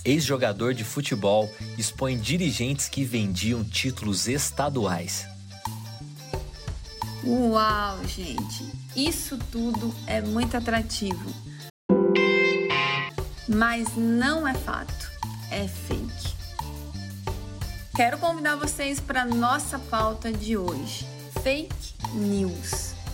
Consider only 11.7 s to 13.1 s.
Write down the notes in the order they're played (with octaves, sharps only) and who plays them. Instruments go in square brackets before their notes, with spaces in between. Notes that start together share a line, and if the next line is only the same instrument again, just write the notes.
[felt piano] F3 G3 B4
[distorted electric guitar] C5
[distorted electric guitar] C#3 [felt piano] C6